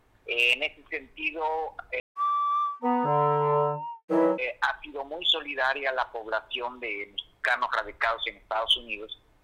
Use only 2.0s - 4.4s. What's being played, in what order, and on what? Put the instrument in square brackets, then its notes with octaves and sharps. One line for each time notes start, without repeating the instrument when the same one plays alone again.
[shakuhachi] D6
[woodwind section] B3 [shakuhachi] A#5
[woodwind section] D3
[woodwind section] D#3 E3 F#3 [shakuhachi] E4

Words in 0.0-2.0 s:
en ese sentido,